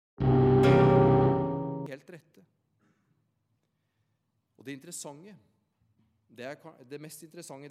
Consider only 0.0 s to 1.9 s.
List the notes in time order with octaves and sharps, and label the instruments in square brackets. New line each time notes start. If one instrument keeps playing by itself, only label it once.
[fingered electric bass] C2 G2 B2 [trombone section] G4
[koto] C#3 E3 A#3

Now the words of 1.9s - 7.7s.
helt rette. Og det interessante, det, er, det mest interessante